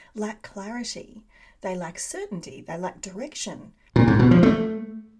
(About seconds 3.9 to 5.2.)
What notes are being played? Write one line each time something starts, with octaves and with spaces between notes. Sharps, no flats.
A#2
G#2
B2
F3
A3